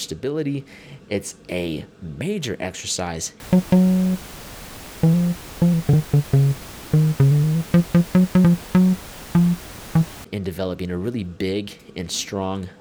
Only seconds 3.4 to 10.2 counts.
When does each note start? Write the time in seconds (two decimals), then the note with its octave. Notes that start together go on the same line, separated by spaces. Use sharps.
3.53 F#3
3.72 F#3
5.03 E3
5.14 F3
5.62 F3
5.73 E3
5.89 D3
5.93 D#3
6.13 D3
6.33 C#3
6.93 D#3
7.20 C#3
7.31 D3
7.43 D#3
7.55 E3
7.74 F3
7.95 F3
8.15 F#3
8.35 F#3
8.44 F3
8.75 F#3
9.35 F3
9.95 E3